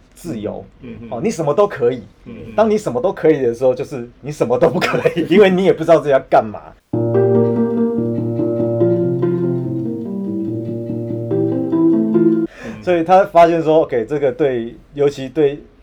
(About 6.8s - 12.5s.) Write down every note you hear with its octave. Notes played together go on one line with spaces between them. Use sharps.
A#2
A#3 G4
A#3
A#3
A#3
A#2
A#2
A#2
A#2
F3 F4
C3
F3 F4
C3
A2
A#3
G3
A2
A#2
A#2
A#2
A#2
E3 G4
C4
E3 E4
A3
E3 F4